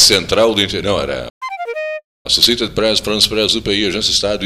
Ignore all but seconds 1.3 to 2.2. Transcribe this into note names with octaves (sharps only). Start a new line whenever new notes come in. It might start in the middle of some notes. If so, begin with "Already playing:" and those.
C6
G5
F5
A#4
D#5